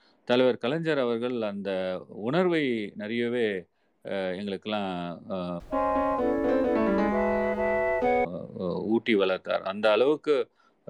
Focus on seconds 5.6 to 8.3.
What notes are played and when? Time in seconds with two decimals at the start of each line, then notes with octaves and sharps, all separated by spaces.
5.72 C#4 C5 D#5 G#5 C6
5.95 C#4
6.18 B3 C#4 E4 A4 D5
6.44 B3
6.49 C4
6.64 B3 C#4 E4 A4 D5
6.75 A3
6.86 G3
6.98 G#3
7.10 F#4 B4 E5 A5
7.55 F#4 B4 E5 A5
8.01 B3 G#4 C#5 F#5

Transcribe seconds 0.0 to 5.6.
தலைவர் கலைஞர் அவர்கள் அந்த உணர்வை நிறையவே எங்களுக்கெல்லாம்